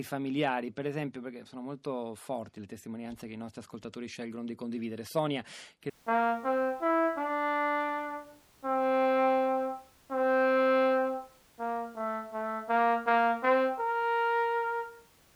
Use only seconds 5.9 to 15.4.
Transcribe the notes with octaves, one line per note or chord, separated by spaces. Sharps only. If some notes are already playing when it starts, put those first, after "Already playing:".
A#3
C4
E4
D4
C4
C4
A#3
A3
A3
A#3
A#3
C4
A#4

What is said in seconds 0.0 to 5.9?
familiari, per esempio, perché sono molto forti le testimonianze che i nostri ascoltatori scelgono di condividere. Sonia, che